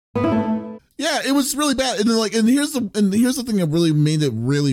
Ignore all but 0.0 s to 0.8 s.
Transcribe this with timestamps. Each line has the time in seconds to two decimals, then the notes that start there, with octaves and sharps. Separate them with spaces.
0.15 B3
0.24 E4
0.32 A3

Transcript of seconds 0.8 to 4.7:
Yeah, it was really bad. And then like, and here's the and here's the thing that really made it really